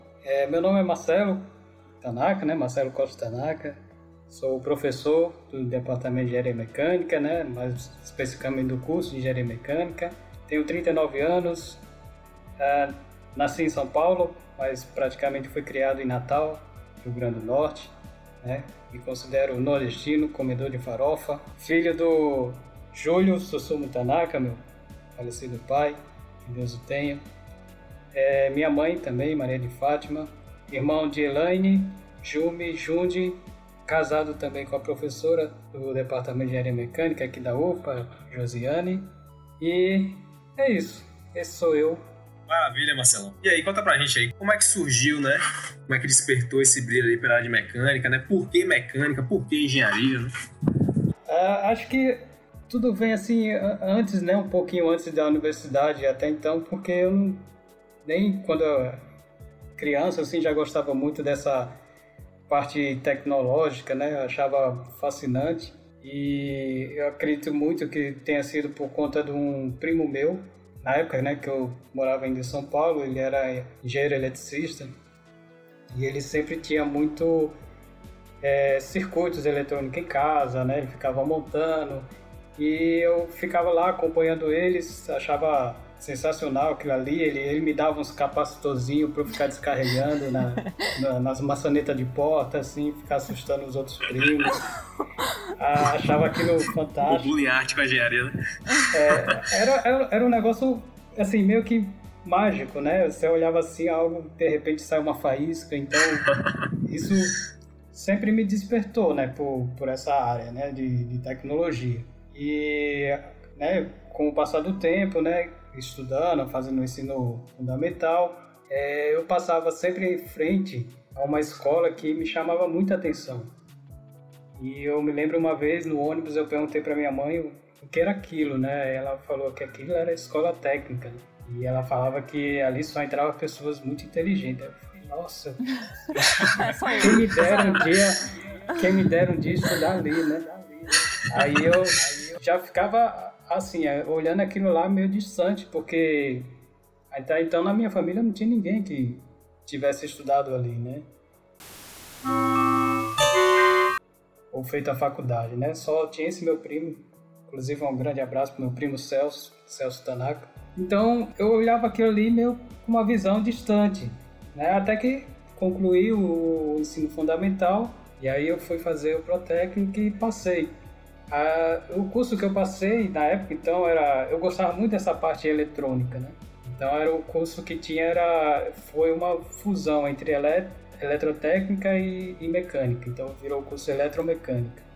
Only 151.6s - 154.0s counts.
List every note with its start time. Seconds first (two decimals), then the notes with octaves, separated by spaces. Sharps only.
152.25 A2 C4 C#6
152.56 D6
153.18 C5 D5 A5 D#6
153.34 F#4 C6
153.56 C#6 G6 A#6